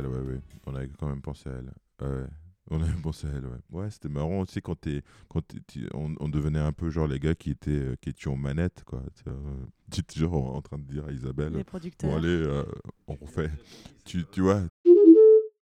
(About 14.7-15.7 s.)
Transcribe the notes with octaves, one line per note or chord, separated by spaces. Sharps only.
F4
G#4
E4
A4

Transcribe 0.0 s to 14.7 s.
elle, ouais, ouais. On avait quand même pensé à elle. Ouais. On avait pensé à elle, ouais. Ouais, c'était marrant aussi quand, t'es, quand t'es- tu- on, on devenait un peu genre les gars qui étaient, euh, qui étaient aux manettes, quoi. Tu euh, Tu étais genre en train de dire à Isabelle, Les bon producteurs. allez, euh, on refait. Tu, tu vois,